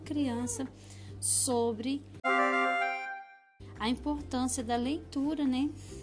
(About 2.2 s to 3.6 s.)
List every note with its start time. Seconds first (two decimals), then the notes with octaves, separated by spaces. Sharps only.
2.24 C4 G4 F5
2.38 D5
2.52 F5
2.81 G5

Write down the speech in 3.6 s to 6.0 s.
a importância da leitura, né?